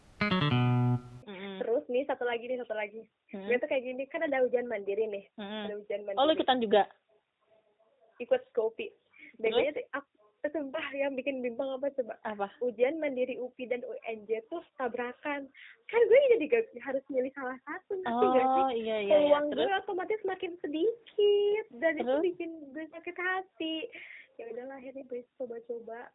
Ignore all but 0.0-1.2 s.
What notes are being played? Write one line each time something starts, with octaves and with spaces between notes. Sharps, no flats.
G#3
F#3
D3
B2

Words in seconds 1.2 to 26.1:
Mm-mm. Terus nih, satu lagi nih, satu lagi. Mm-mm. Gue tuh kayak gini, kan ada ujian mandiri nih. Mm-mm. Ada ujian mandiri. oh lu ikutan juga ikut Skopi. Bedanya tuh aku sumpah yang bikin bimbang apa coba? apa Ujian mandiri UPI dan UNJ tuh tabrakan. Kan gue jadi gak, harus milih salah satu, ngerti gak sih? oh iya iya iya Peluang terus gue otomatis makin sedikit dan itu Terus? bikin gue sakit hati. Ya udahlah akhirnya gue coba-coba